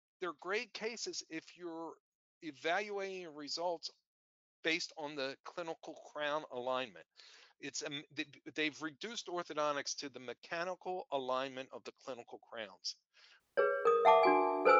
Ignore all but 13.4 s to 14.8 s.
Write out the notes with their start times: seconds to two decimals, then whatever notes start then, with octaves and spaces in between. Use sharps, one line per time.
13.57 G#4 B4 C#5
13.85 A#4 D#6
14.05 E5 F#5 A5 D6
14.23 D4 F#4 G#5
14.65 A4 B4 C5 G#5 E6